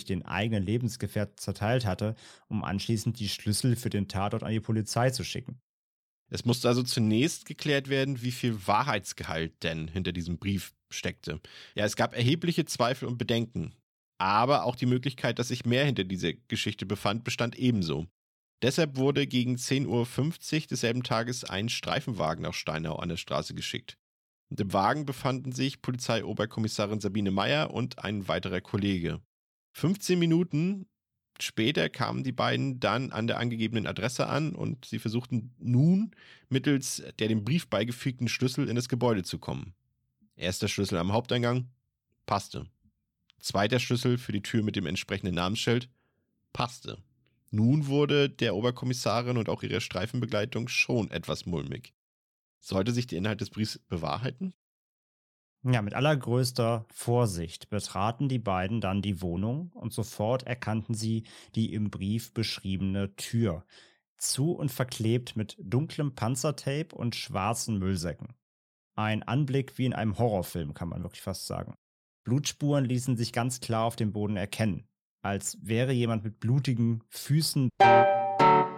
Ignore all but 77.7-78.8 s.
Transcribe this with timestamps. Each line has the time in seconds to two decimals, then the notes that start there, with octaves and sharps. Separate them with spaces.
77.80 A#2 G3 G5
78.39 D3 F#3 A3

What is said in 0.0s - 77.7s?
den eigenen Lebensgefährt zerteilt hatte, um anschließend die Schlüssel für den Tatort an die Polizei zu schicken. Es musste also zunächst geklärt werden, wie viel Wahrheitsgehalt denn hinter diesem Brief steckte. Ja, es gab erhebliche Zweifel und Bedenken. Aber auch die Möglichkeit, dass sich mehr hinter dieser Geschichte befand, bestand ebenso. Deshalb wurde gegen 10.50 Uhr desselben Tages ein Streifenwagen nach Steinau an der Straße geschickt. Und im Wagen befanden sich Polizeioberkommissarin Sabine Meyer und ein weiterer Kollege. 15 Minuten später kamen die beiden dann an der angegebenen Adresse an und sie versuchten nun mittels der dem Brief beigefügten Schlüssel in das Gebäude zu kommen. Erster Schlüssel am Haupteingang passte. Zweiter Schlüssel für die Tür mit dem entsprechenden Namensschild passte. Nun wurde der Oberkommissarin und auch ihrer Streifenbegleitung schon etwas mulmig. Sollte sich der Inhalt des Briefs bewahrheiten? Ja, mit allergrößter Vorsicht betraten die beiden dann die Wohnung und sofort erkannten sie die im Brief beschriebene Tür, zu und verklebt mit dunklem Panzertape und schwarzen Müllsäcken. Ein Anblick wie in einem Horrorfilm, kann man wirklich fast sagen. Blutspuren ließen sich ganz klar auf dem Boden erkennen als wäre jemand mit blutigen Füßen